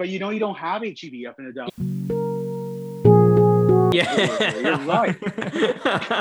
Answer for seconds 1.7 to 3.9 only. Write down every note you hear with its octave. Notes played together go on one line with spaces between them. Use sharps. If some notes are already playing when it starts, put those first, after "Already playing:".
C#3 F#3 A#3
A#4
A#2 F3 A#3 G#4
G#4
F#4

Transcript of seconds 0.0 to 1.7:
But you know you don't have HEB up in the Dallas.